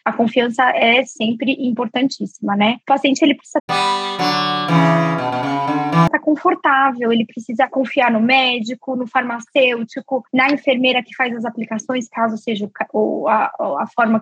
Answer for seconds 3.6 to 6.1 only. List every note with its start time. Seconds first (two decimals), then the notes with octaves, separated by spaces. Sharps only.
3.69 G3 B3
4.19 D3 F#3
4.68 C#3 E3
5.18 B2
5.32 B2
5.43 C#3
5.68 D3
5.92 E3